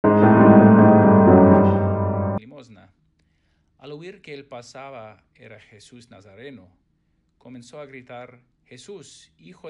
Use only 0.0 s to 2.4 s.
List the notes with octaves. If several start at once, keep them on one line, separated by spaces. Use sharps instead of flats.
G#2 G#3
A2 A3
G3
G#2 G#3
A2 A3
G#2 G#3
G2 G3
F#2 F#3
G2 G3